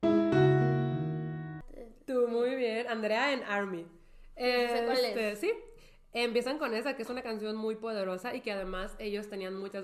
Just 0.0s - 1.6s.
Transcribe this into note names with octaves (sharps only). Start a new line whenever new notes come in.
G#3 E4
C#3 F#4
A#3
D#3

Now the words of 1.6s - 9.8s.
Tú, muy bien. Andrea en Army. Sé cuál Este, es. Sí. Empiezan con esa, que es una canción muy poderosa y que además ellos tenían muchas